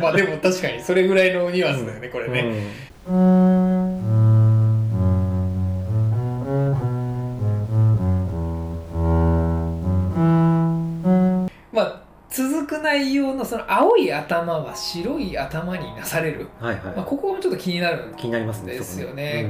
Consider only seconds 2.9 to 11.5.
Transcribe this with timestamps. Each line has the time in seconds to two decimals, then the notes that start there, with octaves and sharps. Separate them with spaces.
3.10 F#3
4.00 A2
4.92 F#2
5.54 F#2
5.85 A2
6.15 B2
6.46 C#3
6.77 B2
7.38 G#2
7.68 A2
7.99 F#2
8.30 E2
8.91 E2
9.83 F#2
10.13 E3
11.04 F#3